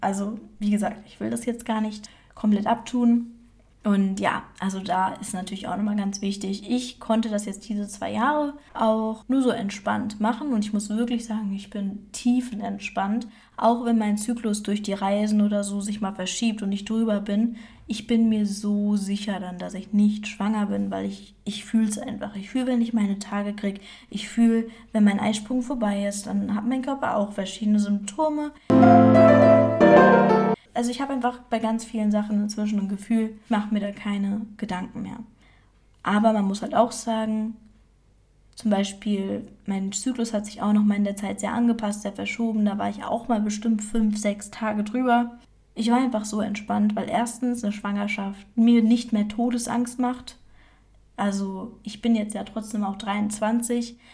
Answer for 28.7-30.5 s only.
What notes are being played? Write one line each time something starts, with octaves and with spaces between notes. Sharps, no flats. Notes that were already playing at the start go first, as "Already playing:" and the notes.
Already playing: A2 F3 C4 E4
F5
E5
D5
E5
E3 G3 A#3 E4 D5
D5
C5
A#4
A4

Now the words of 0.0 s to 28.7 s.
Also, wie gesagt, ich will das jetzt gar nicht komplett abtun. Und ja, also da ist natürlich auch nochmal ganz wichtig. Ich konnte das jetzt diese zwei Jahre auch nur so entspannt machen und ich muss wirklich sagen, ich bin tiefenentspannt. Auch wenn mein Zyklus durch die Reisen oder so sich mal verschiebt und ich drüber bin, ich bin mir so sicher dann, dass ich nicht schwanger bin, weil ich, ich fühle es einfach. Ich fühle, wenn ich meine Tage kriege. Ich fühle, wenn mein Eisprung vorbei ist, dann hat mein Körper auch verschiedene Symptome.